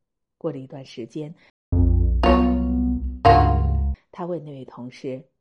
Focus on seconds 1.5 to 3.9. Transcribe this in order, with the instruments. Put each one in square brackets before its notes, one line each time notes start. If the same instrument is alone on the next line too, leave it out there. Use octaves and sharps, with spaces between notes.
[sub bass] A#1 [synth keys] F2
[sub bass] C2 [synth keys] F#3 B3 [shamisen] F4 C#5
[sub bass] C#2 [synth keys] G2 C#3 [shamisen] A#3 F4 F#4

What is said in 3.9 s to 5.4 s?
他问那位同事